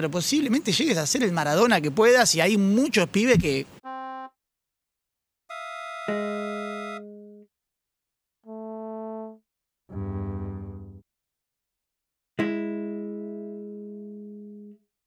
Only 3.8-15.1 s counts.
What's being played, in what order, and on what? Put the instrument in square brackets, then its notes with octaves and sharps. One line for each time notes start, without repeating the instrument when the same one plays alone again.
[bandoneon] C4
[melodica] E5 F5 D#6
[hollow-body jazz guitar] G#3
[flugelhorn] A3
[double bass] E2 G2
[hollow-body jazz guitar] G#3 E4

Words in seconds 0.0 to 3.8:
pero posiblemente llegues a ser el Maradona que puedas. Y hay muchos pibes que